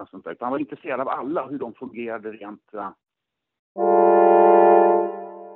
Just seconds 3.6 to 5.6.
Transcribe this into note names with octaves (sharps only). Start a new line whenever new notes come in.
G3 G#3 F4 A4